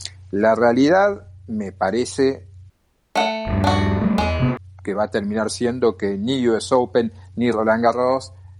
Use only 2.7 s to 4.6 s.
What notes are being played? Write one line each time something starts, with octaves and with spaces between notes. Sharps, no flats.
A3 F#5
D#1 G2
D4 F#4
F#3 G3 A3
E2 G#3
C3 B3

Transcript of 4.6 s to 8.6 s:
que va a terminar siendo que ni US Open, ni Roland Garros,